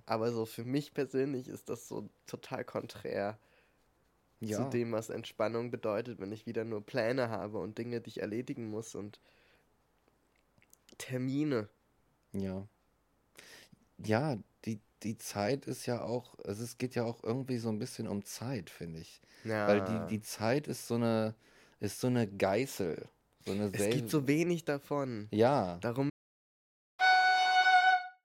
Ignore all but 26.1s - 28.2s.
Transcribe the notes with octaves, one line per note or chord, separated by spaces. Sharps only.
F#5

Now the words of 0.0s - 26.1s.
Aber so für mich persönlich ist das so total konträr ja. zu dem, was Entspannung bedeutet, wenn ich wieder nur Pläne habe und Dinge, die ich erledigen muss und Termine. Ja. Ja, die, die Zeit ist ja auch, also es geht ja auch irgendwie so ein bisschen um Zeit, finde ich. Ja. Weil die, die Zeit ist so eine, ist so eine Geißel. So es gibt so wenig davon. Ja. Darum